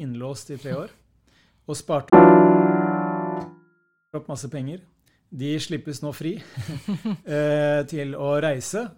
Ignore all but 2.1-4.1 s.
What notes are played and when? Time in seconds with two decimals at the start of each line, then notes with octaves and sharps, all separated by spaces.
2.12 E3 F#3 D4 F4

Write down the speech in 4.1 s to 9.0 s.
opp masse penger. De slippes nå fri uh, til å reise,